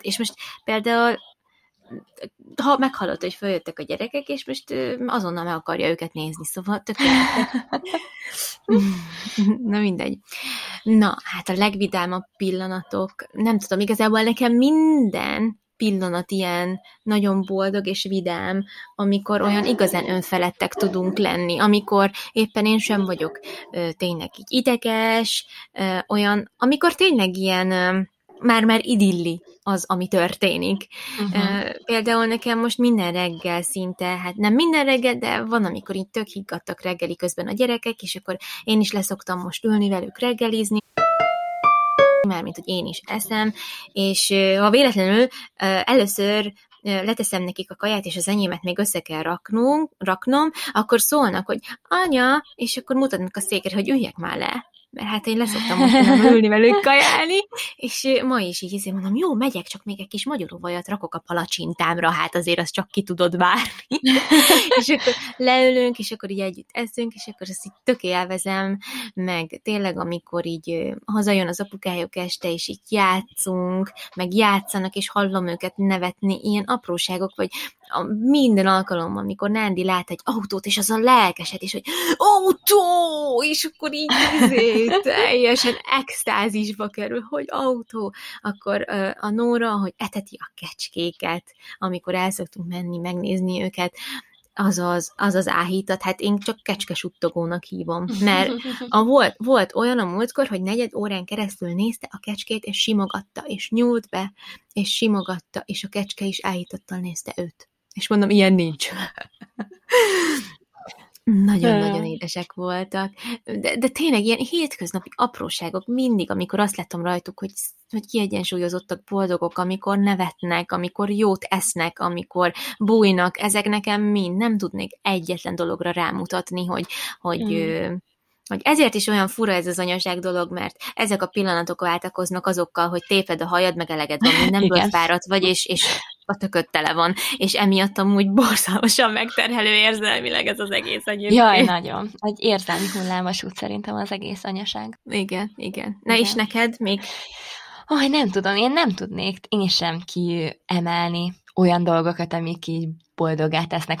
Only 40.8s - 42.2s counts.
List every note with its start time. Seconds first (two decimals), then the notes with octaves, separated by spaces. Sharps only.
40.97 E5
41.20 F5
41.64 D6
41.98 C#5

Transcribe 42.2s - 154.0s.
mármint, hogy én is eszem, és ha véletlenül először leteszem nekik a kaját, és az enyémet még össze kell raknunk, raknom, akkor szólnak, hogy anya, és akkor mutatnak a székre, hogy üljek már le mert hát én leszoktam mostanában ülni velük kajálni, és ma is így ezért mondom, jó, megyek, csak még egy kis magyaróvajat rakok a palacsintámra, hát azért azt csak ki tudod várni. és akkor leülünk, és akkor így együtt eszünk, és akkor azt így tök élvezem, meg tényleg, amikor így hazajön az apukájuk este, és így játszunk, meg játszanak, és hallom őket nevetni, ilyen apróságok, vagy a minden alkalommal, amikor Nándi lát egy autót, és az a lelkeset, és hogy autó, és akkor így izé, teljesen extázisba kerül, hogy autó, akkor a Nóra, hogy eteti a kecskéket, amikor el szoktunk menni, megnézni őket, az az, az, az áhítat, hát én csak kecskesuttogónak hívom, mert a volt, volt olyan a múltkor, hogy negyed órán keresztül nézte a kecskét, és simogatta, és nyúlt be, és simogatta, és a kecske is áhítattal nézte őt. És mondom, ilyen nincs. Nagyon-nagyon édesek voltak. De, de tényleg ilyen hétköznapi apróságok mindig, amikor azt látom rajtuk, hogy, hogy kiegyensúlyozottak, boldogok, amikor nevetnek, amikor jót esznek, amikor bújnak, ezek nekem mind nem tudnék egyetlen dologra rámutatni, hogy, hogy, Mm. hogy ezért is olyan fura ez az anyaság dolog, mert ezek a pillanatok váltakoznak azokkal, hogy téped a hajad, meg eleged van mindenből, fáradt vagy, és, és a tököd tele van, és emiatt amúgy borzalmasan megterhelő érzelmileg ez az egész egyébként. Jaj, nagyon. Egy érzelmi hullámos út szerintem az egész anyaság. Igen, igen. Na Igen. és neked még? Aj, nem tudom, én nem tudnék én sem kiemelni olyan dolgokat, amik így boldogát tesznek,